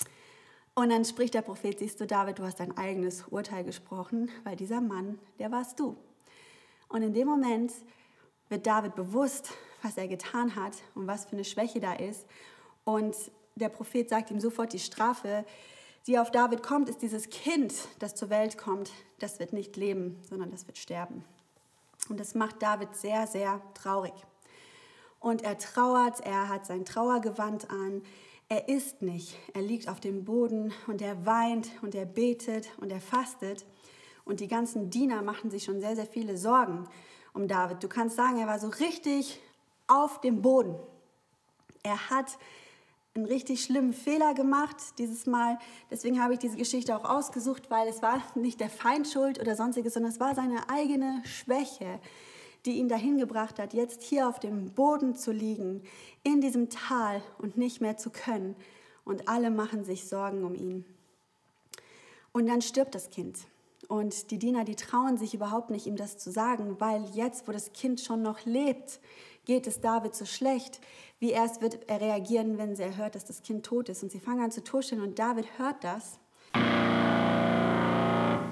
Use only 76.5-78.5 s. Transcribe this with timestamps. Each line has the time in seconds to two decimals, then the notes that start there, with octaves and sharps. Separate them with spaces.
76.56 F2 A#2